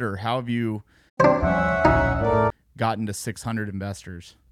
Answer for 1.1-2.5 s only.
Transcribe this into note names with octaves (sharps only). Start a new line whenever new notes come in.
C4 D4 C5
D#2 F3 G3 C#4 E5 F#5
D1 A#1 D#4
A2 A3 A#4 D5
A2